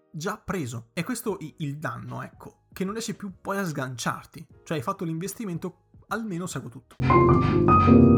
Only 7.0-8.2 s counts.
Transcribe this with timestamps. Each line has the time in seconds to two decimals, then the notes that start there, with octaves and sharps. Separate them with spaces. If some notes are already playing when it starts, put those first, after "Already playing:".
Already playing: F1
7.10 E2 C#3 F3 C6
7.29 G#1 D6
7.48 G#2 F3
7.68 F#1 D#6
7.87 E2 C3 F3 A#3